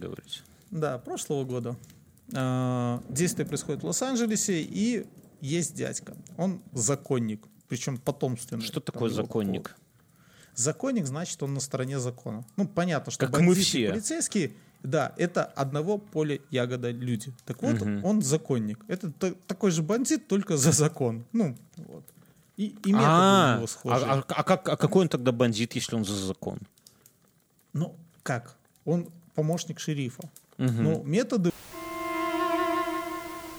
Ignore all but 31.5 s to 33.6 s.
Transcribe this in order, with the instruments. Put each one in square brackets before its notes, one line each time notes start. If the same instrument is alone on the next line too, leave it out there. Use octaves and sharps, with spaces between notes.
[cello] E4 F4